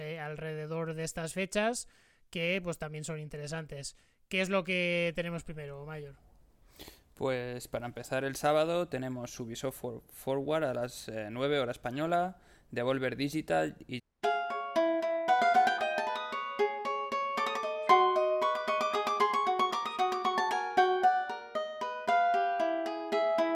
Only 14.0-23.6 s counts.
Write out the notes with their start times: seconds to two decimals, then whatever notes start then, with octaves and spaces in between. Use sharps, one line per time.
14.23 G#4 F5
14.50 C#5
14.76 E4
15.02 E4
15.28 B4 F#5
15.42 F5
15.54 F4 F#5
15.67 G5
15.81 D#5 G5
15.98 A5
16.07 B4
16.15 D#6
16.32 C#5
16.59 G#4
16.85 C#5
17.12 C#5
17.37 A4 D6
17.46 D#6
17.55 D6
17.63 D#5
17.89 F#4 C6
18.16 D#5
18.42 B4 C#6
18.55 D6
18.68 D#5 C#6
18.81 D6
18.93 G#4 D#6
19.07 D6
19.20 G#4 C6
19.33 C#6
19.47 F#4
19.59 C#6
19.72 A#4 D6
19.85 D#6
19.99 F#4 D#6
20.12 D6
20.24 F#4 C#6
20.38 A5
20.51 A#4 G#5
20.77 F#4 G5
21.03 D5 F#5
21.29 A#4
21.55 D#5
21.81 B4
22.07 B4 F5
22.34 G4
22.60 E4
22.86 G#4
23.12 G#4 E5
23.38 E4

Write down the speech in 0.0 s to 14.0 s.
eh, alrededor de estas fechas que pues también son interesantes. ¿Qué es lo que tenemos primero, Mayor? Pues para empezar el sábado tenemos Ubisoft Forward a las 9 eh, hora española, Devolver Digital y